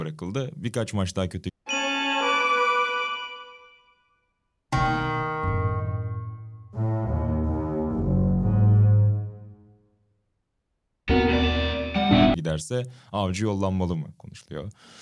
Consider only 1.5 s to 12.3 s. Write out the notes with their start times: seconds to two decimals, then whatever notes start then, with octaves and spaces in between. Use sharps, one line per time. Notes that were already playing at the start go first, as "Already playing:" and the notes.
1.69 C#4 A5 D#7 F#7
2.24 B4 D6
4.72 B2 D#3 A#3
5.43 F#2 A2
6.75 A2
7.09 D#2
7.45 D#2
7.93 F#1
8.41 G#2
11.09 D#2 B2 B3 C4 F#4 A#4
11.29 A2 D5
11.43 E7
11.96 G3 F#5
12.11 D#1 A#2 B3 D4 E5 G5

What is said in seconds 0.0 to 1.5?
bırakıldı. Birkaç maç daha kötü